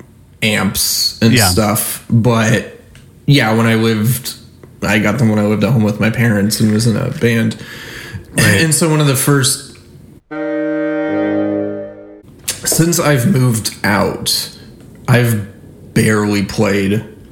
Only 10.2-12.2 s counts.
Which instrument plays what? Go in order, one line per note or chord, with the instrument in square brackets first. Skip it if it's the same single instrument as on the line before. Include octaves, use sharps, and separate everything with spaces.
[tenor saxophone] D#3 [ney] D5
[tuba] G#2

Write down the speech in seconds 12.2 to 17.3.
since I've moved out, I've barely played